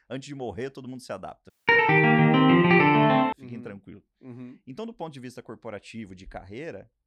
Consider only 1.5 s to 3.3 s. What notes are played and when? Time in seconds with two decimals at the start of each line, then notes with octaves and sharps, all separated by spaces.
1.69 A#4
1.79 A4
1.89 D#3 G4
2.04 A#3
2.19 D#3
2.34 C4
2.49 F3
2.64 F3
2.71 G4
2.79 D3 A4
2.95 A3
3.10 C4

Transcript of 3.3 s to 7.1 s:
Fiquem uhum. tranquilos. Uhum. Então, do ponto de vista corporativo, de carreira,